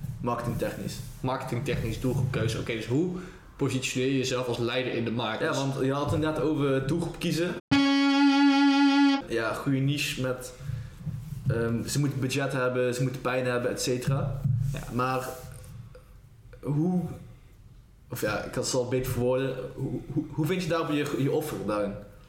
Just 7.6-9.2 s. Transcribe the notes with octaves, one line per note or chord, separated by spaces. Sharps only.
C#4